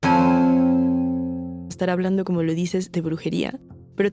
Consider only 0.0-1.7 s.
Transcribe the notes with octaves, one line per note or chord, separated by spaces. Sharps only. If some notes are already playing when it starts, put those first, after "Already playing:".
F2 C4 C#5 G#5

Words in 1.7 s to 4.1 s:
estar hablando, como lo dices, de brujería, pero